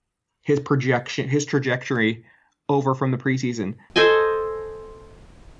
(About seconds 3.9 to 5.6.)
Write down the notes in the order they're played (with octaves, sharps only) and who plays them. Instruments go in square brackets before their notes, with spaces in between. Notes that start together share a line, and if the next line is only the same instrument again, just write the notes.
[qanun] A4 C5 D#5 G#5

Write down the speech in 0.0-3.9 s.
his projection, his trajectory over from the preseason.